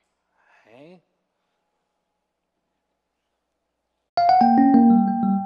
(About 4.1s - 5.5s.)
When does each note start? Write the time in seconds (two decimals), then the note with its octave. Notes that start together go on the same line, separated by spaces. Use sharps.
4.17 F5
4.29 F#5
4.41 A#3 G5
4.58 C#4
4.74 A#3
4.90 G3
5.07 A#3
5.23 G3